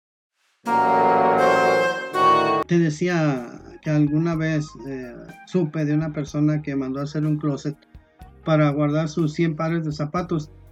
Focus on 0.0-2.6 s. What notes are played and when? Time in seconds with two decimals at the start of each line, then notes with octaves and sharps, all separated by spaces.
0.66 A1 A#2 F#3 A#3
1.38 C5
2.14 A2 D3 D#3 F#4